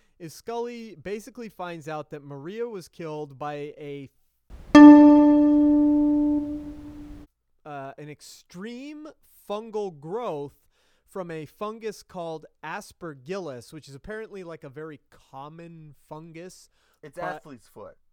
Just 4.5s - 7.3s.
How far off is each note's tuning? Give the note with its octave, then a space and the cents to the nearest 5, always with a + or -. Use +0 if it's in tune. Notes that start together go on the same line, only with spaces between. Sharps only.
D4 +10